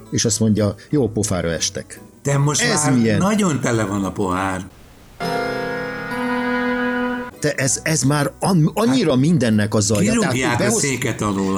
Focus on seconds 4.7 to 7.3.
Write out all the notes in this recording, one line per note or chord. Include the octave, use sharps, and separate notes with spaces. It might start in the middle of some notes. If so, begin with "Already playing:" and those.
C3 E3 G#3 A3 A#4 F5
B3 A#5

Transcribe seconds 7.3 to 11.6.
Te ez, ez már an, annyira mindennek az alja. Kirúgják hogy a behoz- széket alól.